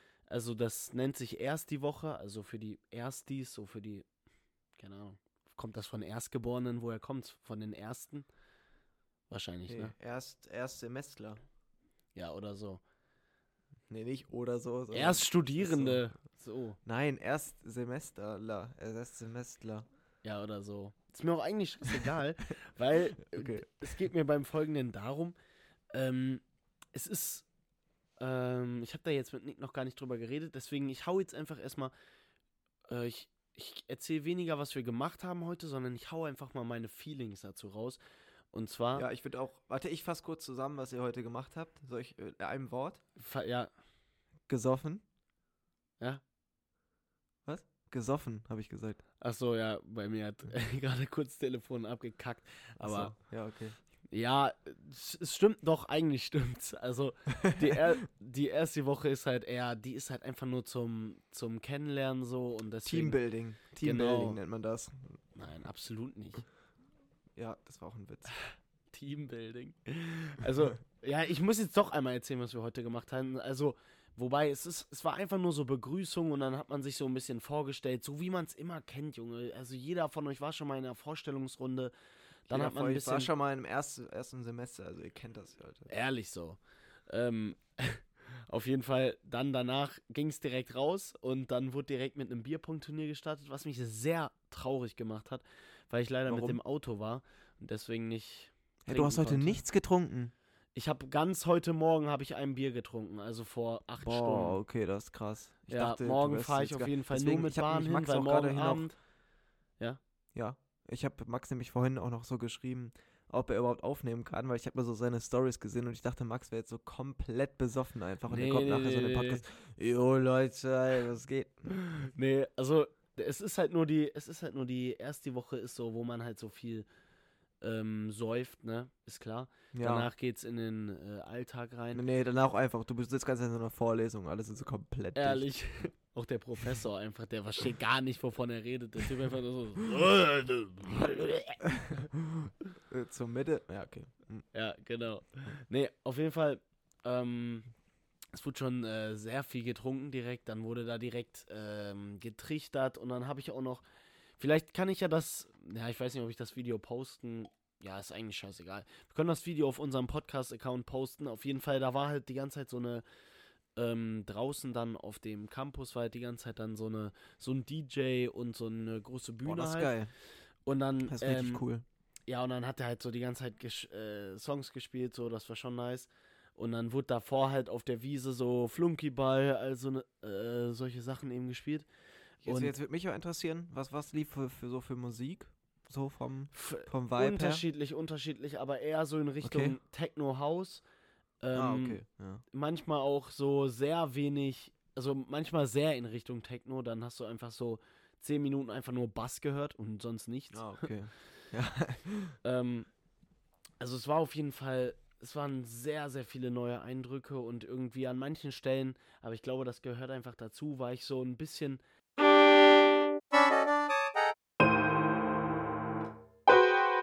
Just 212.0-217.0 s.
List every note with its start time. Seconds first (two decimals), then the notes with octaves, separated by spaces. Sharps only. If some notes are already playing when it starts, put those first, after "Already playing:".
212.18 D4 G4
213.33 C#4 D4 D5 B5 C#6 E6
213.50 C#4 F#4 A4 D5 D#5
213.66 D4 D5
213.89 C#5 A5 D6 D#6
214.15 G#4 A4 D#5 F#5 G5 A#5
214.60 D#2 A2 C5 D#7
216.48 F#4 G#4 B4 C5 G5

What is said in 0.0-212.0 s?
also das nennt sich erst die Woche, also für die Erstis, so für die, keine Ahnung, kommt das von Erstgeborenen, woher kommt Von den Ersten? Wahrscheinlich, Nee, ne? erst, erst Semestler. Ja, oder so. Nee, nicht oder so. Erststudierende, so. Nein, erst Semesterler. Erst Semestler. Ja, oder so. Ist mir auch eigentlich egal, weil Okay. es geht mir beim Folgenden darum, ähm, es ist, ähm, ich habe da jetzt mit Nick noch gar nicht drüber geredet, deswegen ich hau jetzt einfach erstmal, äh, ich, ich erzähle weniger, was wir gemacht haben heute, sondern ich hau einfach mal meine Feelings dazu raus. Und zwar, Ja, ich würde auch. Warte, ich fasse kurz zusammen, was ihr heute gemacht habt. Soll ich äh, in einem Wort? ja, Gesoffen. ja, Was? Gesoffen, habe ich gesagt. ach so, ja, bei mir hat gerade kurz das Telefon abgekackt, aber so, ja, okay. Ja, es stimmt doch, eigentlich stimmt's. Also die, er, die erste Woche ist halt eher, die ist halt einfach nur zum, zum Kennenlernen so und deswegen. Teambuilding. Teambuilding Genau. nennt man das. Nein, absolut nicht. Ja, das war auch ein Witz. Teambuilding. Also, ja, ich muss jetzt doch einmal erzählen, was wir heute gemacht haben. Also, wobei, es ist, es war einfach nur so Begrüßung und dann hat man sich so ein bisschen vorgestellt, so wie man es immer kennt, Junge. Also jeder von euch war schon mal in einer Vorstellungsrunde. Dann Jeder hat man von ein euch war bisschen. schon mal im ersten, ersten Semester, also ihr kennt das ja heute. Ehrlich so. Ähm, auf jeden Fall, dann danach ging es direkt raus und dann wurde direkt mit einem Bierpunktturnier gestartet, was mich sehr traurig gemacht hat, weil ich leider mit Warum? dem Auto war und deswegen nicht. Hey, du hast heute konnte. nichts getrunken. Ich habe ganz heute Morgen habe ich ein Bier getrunken, also vor acht Boah, Stunden. okay, das ist krass. Ich ja, dachte, morgen fahre ich auf jeden Fall Deswegen, nur mit Bahn hin, Max weil morgen Abend. Ja, ich habe Max nämlich vorhin auch noch so geschrieben, ob er überhaupt aufnehmen kann, weil ich habe mir so seine Stories gesehen und ich dachte, Max wäre jetzt so komplett besoffen einfach und Nee, er kommt nachher so in den Podcast. Jo Leute, ey, was geht? Nee, also es ist halt nur die, es ist halt nur die erste Woche ist so, wo man halt so viel ähm, säuft, ne? Ist klar. Ja. Danach geht's in den äh, Alltag rein. Nee, danach einfach. Du sitzt ganz in so einer Vorlesung, alles ist so komplett dicht. Ehrlich. Auch der Professor einfach, der versteht gar nicht, wovon er redet. Der Typ einfach nur so. Zur Mitte. Ja, okay. Hm. ja, genau. Nee, auf jeden Fall, ähm, es wurde schon äh, sehr viel getrunken direkt. Dann wurde da direkt ähm, getrichtert und dann habe ich auch noch Vielleicht kann ich ja das, ja, ich weiß nicht, ob ich das Video posten. Ja, ist eigentlich scheißegal. Wir können das Video auf unserem Podcast-Account posten. Auf jeden Fall, da war halt die ganze Zeit so eine, ähm, draußen dann auf dem Campus war halt die ganze Zeit dann so eine, so ein DJ und so eine große Bühne Boah, das ist halt. geil. Und dann, Das ist richtig ähm, cool. ja, und dann hat er halt so die ganze Zeit gesch- äh, Songs gespielt, so, das war schon nice. Und dann wurde davor halt auf der Wiese so Flunkyball, also äh, solche Sachen eben gespielt. Jetzt, jetzt würde mich auch interessieren, was, was lief für, für so für Musik? So vom, vom Vibe her? unterschiedlich, unterschiedlich, aber eher so in Richtung Okay. Techno-House. Ähm, ah, okay. Ja. Manchmal auch so sehr wenig, also manchmal sehr in Richtung Techno, dann hast du einfach so 10 Minuten einfach nur Bass gehört und sonst nichts. Ah, okay. ja. Ähm, also es war auf jeden Fall, es waren sehr, sehr viele neue Eindrücke und irgendwie an manchen Stellen, aber ich glaube, das gehört einfach dazu, war ich so ein bisschen